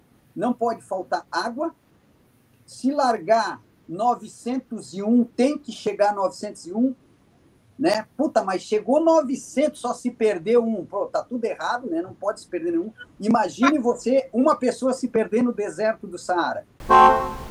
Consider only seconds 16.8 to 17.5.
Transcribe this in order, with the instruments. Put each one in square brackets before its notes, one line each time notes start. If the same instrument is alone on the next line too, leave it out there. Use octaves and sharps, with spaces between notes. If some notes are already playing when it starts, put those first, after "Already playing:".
[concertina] A3 C4 F#4 C5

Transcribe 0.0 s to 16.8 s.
não pode faltar água. Se largar 901, tem que chegar a 901 né? Puta, mas chegou 900, só se perdeu um. Pô, tá tudo errado, né? Não pode se perder nenhum. Imagine você, uma pessoa se perder no deserto do Saara.